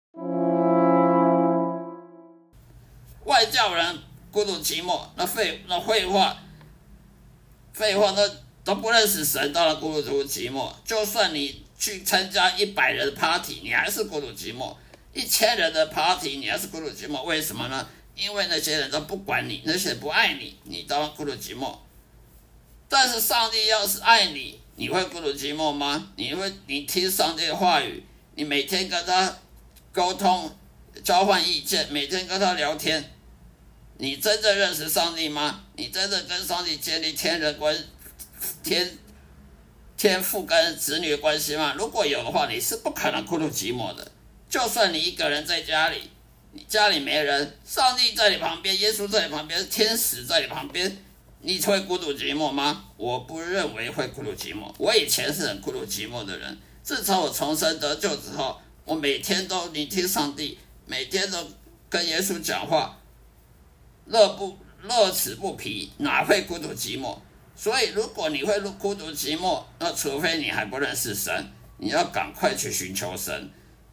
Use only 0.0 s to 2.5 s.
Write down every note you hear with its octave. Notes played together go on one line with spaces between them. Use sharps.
F3 C#4 E4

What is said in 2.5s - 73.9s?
外教人孤独寂寞，那废那废话，废话那都不认识神，当然孤独寂寞。就算你去参加一百人的 party，你还是孤独寂寞；一千人的 party，你还是孤独寂寞。为什么呢？因为那些人都不管你，那些人不爱你，你当然孤独寂寞。但是上帝要是爱你，你会孤独寂寞吗？你会你听上帝的话语？你每天跟他沟通、交换意见，每天跟他聊天，你真正认识上帝吗？你真正跟上帝建立天人关、天天父跟子女关系吗？如果有的话，你是不可能孤独寂寞的。就算你一个人在家里，你家里没人，上帝在你旁边，耶稣在你旁边，天使在你旁边，你会孤独寂寞吗？我不认为会孤独寂寞。我以前是很孤独寂寞的人。自从我重生得救之后，我每天都聆听上帝，每天都跟耶稣讲话，乐不乐此不疲，哪会孤独寂寞？所以，如果你会孤独寂寞，那除非你还不认识神，你要赶快去寻求神。